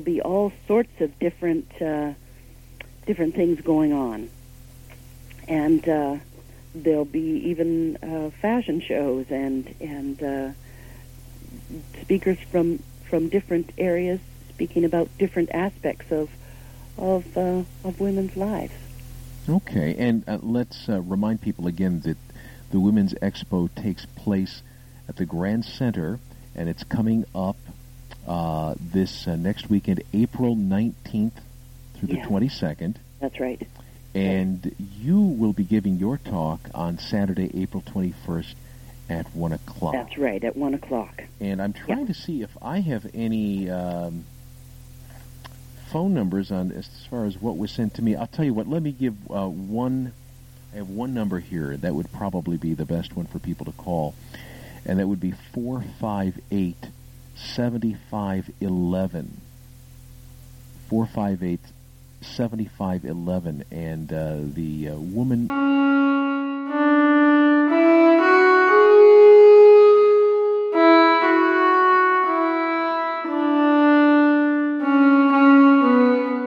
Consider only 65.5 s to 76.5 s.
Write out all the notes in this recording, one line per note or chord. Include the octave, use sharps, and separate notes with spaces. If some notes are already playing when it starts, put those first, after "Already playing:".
Already playing: C#4
D4
E4
F#4
G#4
E4
F#4
E4
D4
C#4
C#4
B3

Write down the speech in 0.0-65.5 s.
be all sorts of different uh, different things going on, and uh, there'll be even uh, fashion shows and and uh, speakers from from different areas speaking about different aspects of of uh, of women's lives. Okay, and uh, let's uh, remind people again that the Women's Expo takes place at the Grand Center, and it's coming up uh, this uh, next weekend, April nineteenth through the twenty second. That's right. And you will be giving your talk on Saturday, April twenty first at one o'clock. That's right, at one o'clock. And I'm trying to see if I have any. Um, phone numbers on as far as what was sent to me. I'll tell you what. Let me give uh, one. I have one number here that would probably be the best one for people to call, and that would be four five eight seventy five eleven. Four five eight seventy five eleven, and uh, the uh, woman